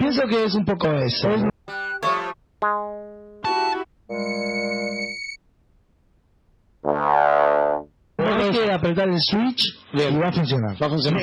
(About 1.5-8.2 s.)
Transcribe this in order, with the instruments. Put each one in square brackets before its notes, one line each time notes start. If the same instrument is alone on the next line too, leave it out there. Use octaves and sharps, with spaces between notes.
[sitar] G3 [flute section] G5 F#6
[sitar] F3 G3 A3 [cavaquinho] C#5 [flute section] C#6
[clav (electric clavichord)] G#3
[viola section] E4 F#4 G4 [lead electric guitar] A5
[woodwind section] A#2 G3 G#3 [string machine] C#7
[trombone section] D2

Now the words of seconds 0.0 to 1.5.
pienso que es un poco eso. Es un